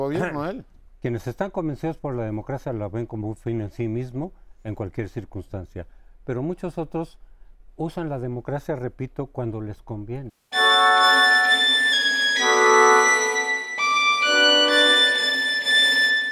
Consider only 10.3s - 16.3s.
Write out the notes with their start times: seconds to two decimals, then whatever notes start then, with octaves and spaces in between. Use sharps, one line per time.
10.54 F#4 A4 C#5 F#5 A6
11.00 A6
11.47 A6
11.92 G#6
12.39 B3 F#4 A4 D5 B6
13.79 D6
14.24 D4 F#4 B4 D5 F#6
14.70 A6
15.18 A6
15.64 A6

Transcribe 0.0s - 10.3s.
gobierno, él. Quienes están convencidos por la democracia la ven como un fin en sí mismo en cualquier circunstancia, pero muchos otros usan la democracia, repito, cuando les conviene.